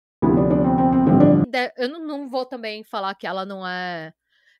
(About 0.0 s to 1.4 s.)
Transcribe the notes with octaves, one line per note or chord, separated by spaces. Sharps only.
D2 C3 F3 B3 E4
D4
D4
C4
C4
C4
A1 G2 D3 F3 C4
D4